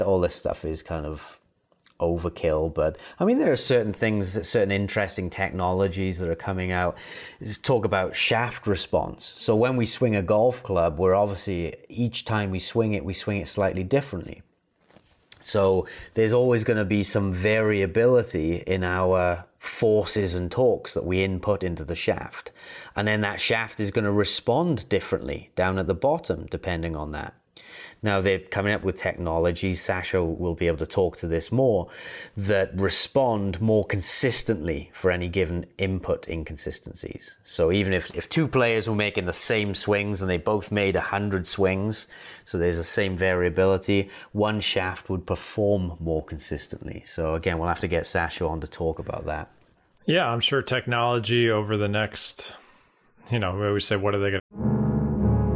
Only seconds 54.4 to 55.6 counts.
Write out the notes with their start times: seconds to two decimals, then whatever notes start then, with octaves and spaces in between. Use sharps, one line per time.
54.55 D2 B2 D#3 G#3
55.17 D2 A2 C#3 E3 F#3 G#3